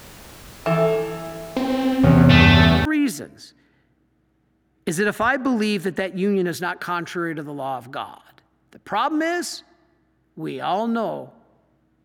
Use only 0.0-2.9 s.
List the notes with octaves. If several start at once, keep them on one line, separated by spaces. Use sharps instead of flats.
E3 A4
C4
E2 C3 C#4
G2 A3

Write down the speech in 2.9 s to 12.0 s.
reasons, is that if I believe that that union is not contrary to the law of God. The problem is, we all know